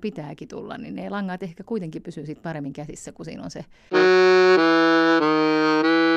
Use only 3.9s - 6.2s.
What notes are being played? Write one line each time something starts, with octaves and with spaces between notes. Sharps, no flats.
D#3 F#3
E3
D#3
E3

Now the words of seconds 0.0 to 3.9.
pitääkin tulla, niin ne langat ehkä kuitenkin pysyy sit paremmin käsissä, kun siinä on se